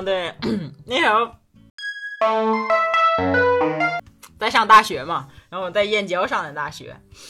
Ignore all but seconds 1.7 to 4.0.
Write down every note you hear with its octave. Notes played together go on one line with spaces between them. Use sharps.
G#6
A3
C6
E5
E5
F#2
B4
D#3
F5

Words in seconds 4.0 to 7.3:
在上大学嘛，然后我在燕郊上的大学，